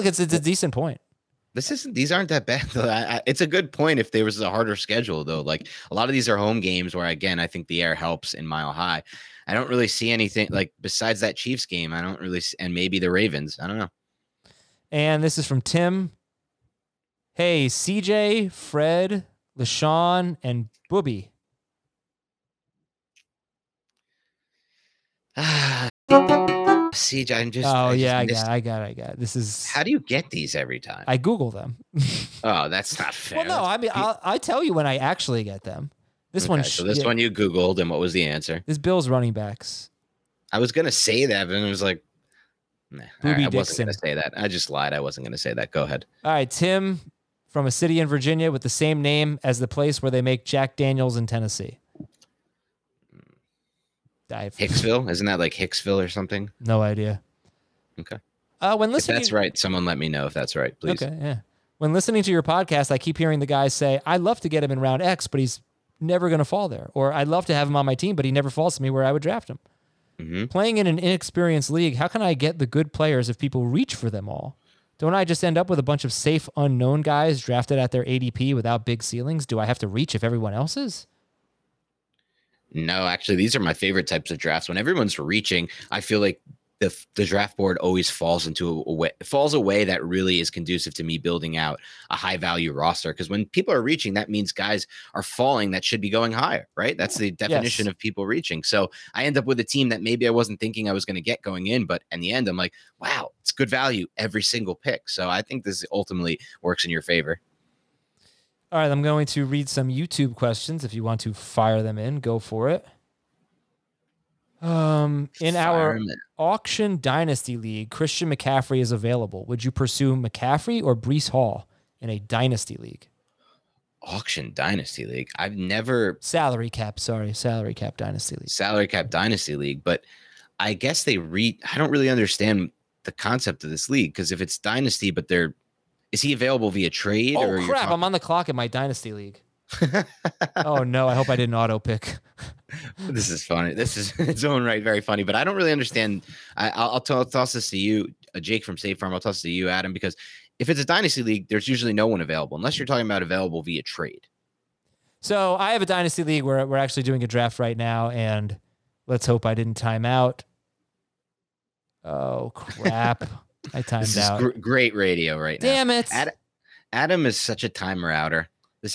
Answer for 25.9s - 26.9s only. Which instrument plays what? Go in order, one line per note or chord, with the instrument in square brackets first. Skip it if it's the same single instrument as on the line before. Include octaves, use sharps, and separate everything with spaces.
[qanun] F#3 [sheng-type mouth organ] C#4
[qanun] F#3 [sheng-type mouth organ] D4
[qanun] F#3
[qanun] E4 [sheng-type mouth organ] G4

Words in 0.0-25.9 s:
look, it's, it's a decent point. This isn't. These aren't that bad. Though. I, I, it's a good point if there was a harder schedule though. Like a lot of these are home games where again I think the air helps in Mile High. I don't really see anything like besides that Chiefs game. I don't really, s- and maybe the Ravens. I don't know. And this is from Tim. Hey, CJ, Fred, LeSean, and Boobie. Ah,